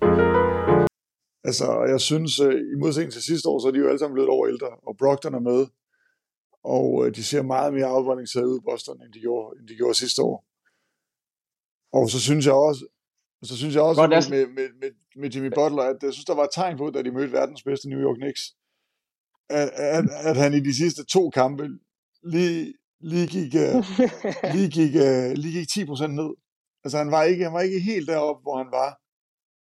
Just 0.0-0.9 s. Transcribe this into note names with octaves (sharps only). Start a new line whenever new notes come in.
F2 F3 G#3 G#4
A#4
B4
D3 F3 G#3